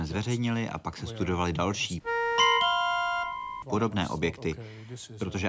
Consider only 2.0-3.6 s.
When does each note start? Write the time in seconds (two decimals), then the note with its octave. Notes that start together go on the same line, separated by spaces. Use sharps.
2.06 A#4
2.38 B5 C6 C7
2.61 F5 G7